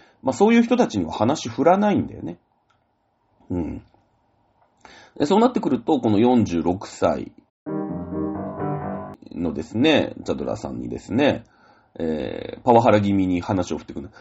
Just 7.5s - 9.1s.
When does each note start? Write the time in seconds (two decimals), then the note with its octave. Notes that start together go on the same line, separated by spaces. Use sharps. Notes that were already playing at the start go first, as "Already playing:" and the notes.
7.66 D#3 G3
7.89 F2
8.12 D#3 G3
8.35 G1
8.58 G2 D3 G3
8.81 G1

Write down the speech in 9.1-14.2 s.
のですね、チャドラさんにですね、えー、パワハラ気味に話を振ってくる。